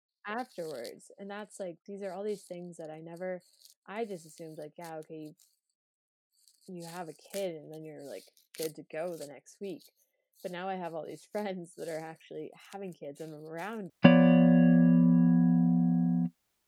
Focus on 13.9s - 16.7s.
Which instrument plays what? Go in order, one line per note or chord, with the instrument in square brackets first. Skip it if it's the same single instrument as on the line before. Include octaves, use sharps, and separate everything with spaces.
[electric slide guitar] F3 B3 C#5 D5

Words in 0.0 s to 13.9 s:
afterwards. And that's like these are all these things that I never I just assumed like, yeah, okay, you, you have a kid and then you're like good to go the next week. But now I have all these friends that are actually having kids and I'm around